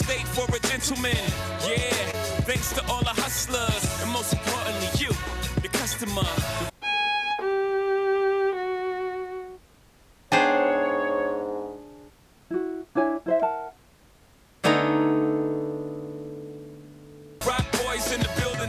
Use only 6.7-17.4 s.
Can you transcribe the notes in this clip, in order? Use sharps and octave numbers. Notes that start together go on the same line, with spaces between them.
G#5
G4
F#4
G#2 B3 D4 G#4 C5 C#5 G5
E4 F#4
D4 E4 C#5 G#5
E4 C5 E5
A#4 F#5 A5
D3 A3 B3 D#4 G#5 A#5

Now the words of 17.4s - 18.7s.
Roc Boys in the building